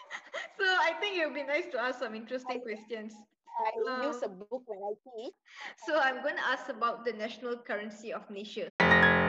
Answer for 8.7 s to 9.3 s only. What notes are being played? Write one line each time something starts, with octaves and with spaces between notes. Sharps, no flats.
F1 B6
A#6
G#6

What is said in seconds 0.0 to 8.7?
so I think it would be nice to ask some interesting questions. I use a Um, book when I teach. So I'm going to ask about the national currency of Malaysia.